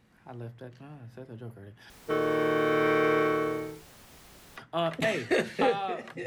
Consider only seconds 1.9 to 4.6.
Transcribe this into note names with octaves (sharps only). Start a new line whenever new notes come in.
A#2 D#3 F#4 A4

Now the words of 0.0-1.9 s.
I left that. Uh, I said that joke already.